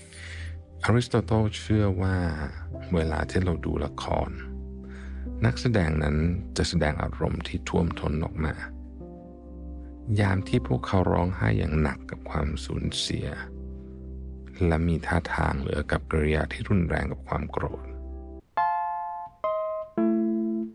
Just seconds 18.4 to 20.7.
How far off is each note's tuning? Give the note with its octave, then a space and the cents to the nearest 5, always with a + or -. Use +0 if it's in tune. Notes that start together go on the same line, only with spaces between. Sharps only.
F5 +0 A5 -25 C6 +0
D#5 +25 C6 +0
A3 +0 E4 +30